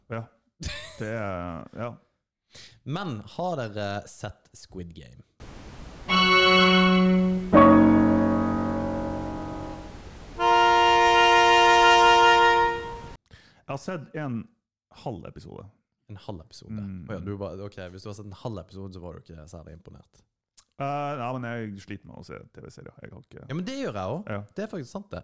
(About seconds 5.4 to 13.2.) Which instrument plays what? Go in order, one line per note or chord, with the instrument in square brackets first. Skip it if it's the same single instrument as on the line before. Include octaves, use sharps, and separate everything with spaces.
[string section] F#3 [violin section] C#6 E6 F#6
[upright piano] F#1 D#4 C#5 C#6
[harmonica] F4 A#4